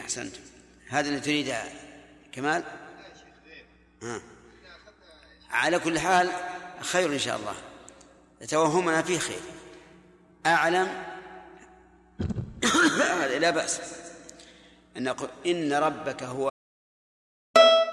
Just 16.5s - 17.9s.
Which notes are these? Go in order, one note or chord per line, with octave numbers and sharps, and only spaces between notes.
E5